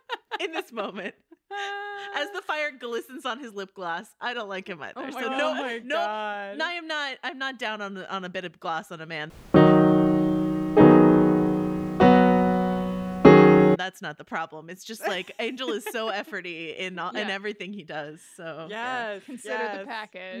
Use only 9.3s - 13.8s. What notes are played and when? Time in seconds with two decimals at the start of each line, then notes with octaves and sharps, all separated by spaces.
9.54 D#3 F#3 D#4
10.77 D#3 F#3 B3 D#4 G#4
12.00 F#3 B3 F#4
13.25 D#3 F#3 C#4 G#4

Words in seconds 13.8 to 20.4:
That's not the problem. It's just like Angel is so efforty in all, in everything he does. So yeah. Yes. Consider the yes. package.